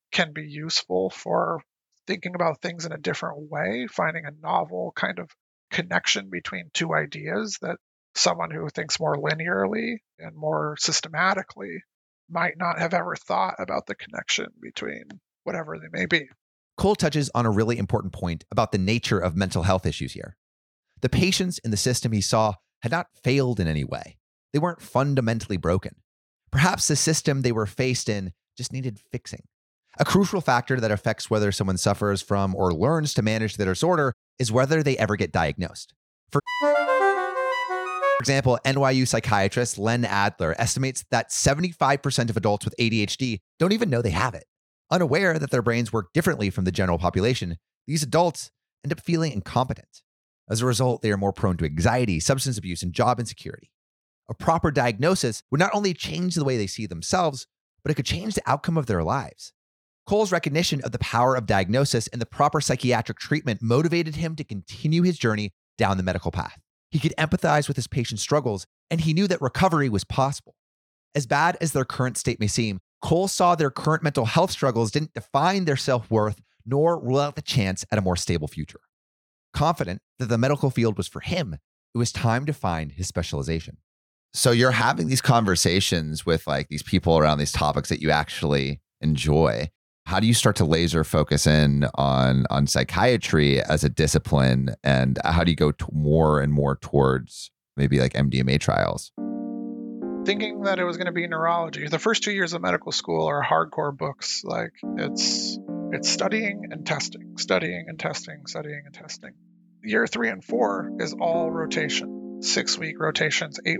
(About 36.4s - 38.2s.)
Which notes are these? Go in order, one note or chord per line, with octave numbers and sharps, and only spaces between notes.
B5
D4
F5
C5
G4
F#4
C5
B5
F#4
D#6
C#5